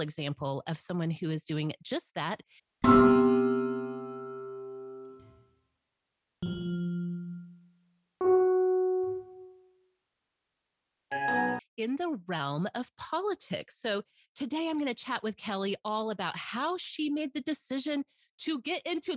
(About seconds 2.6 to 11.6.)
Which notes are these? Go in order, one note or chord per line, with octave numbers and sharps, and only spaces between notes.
C3 B3 C6 E6 F6
F3
F#4
C#3 G#5
B1 B3 A#5